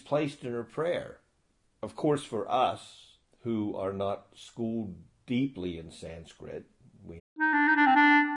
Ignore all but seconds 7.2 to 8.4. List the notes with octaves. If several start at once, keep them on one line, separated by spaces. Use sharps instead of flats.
D#4
D4
D#4
D4
C4
D4